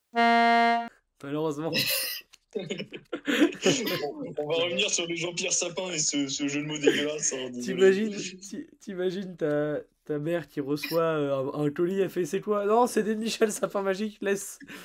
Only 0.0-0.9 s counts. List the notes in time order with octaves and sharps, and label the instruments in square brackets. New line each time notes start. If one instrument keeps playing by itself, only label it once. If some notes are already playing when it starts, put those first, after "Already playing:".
[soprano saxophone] A#3